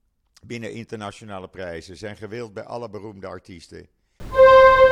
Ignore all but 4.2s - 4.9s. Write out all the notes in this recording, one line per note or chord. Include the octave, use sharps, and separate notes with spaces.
C5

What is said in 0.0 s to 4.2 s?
binnen internationale prijzen zijn gewild bij alle beroemde artiesten.